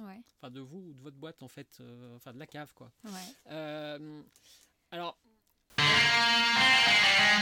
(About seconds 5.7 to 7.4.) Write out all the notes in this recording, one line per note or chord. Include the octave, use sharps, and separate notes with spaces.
D3
G#3
A#3
C4
A#3
G#3
G3
G#3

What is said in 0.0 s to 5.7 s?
ouais, Enfin de vous ou de votre boîte en fait, euh, enfin de la cave quoi. ouais. Euh, alors,